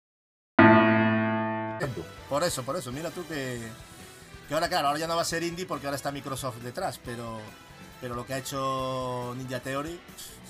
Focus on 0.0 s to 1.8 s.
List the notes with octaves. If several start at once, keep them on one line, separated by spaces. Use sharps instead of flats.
A2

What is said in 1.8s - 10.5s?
ejemplo. Por eso, por eso. Mira tú que, que ahora, claro, ahora ya no va a ser indie porque ahora está Microsoft detrás, pero, pero lo que ha hecho Ninja Theory,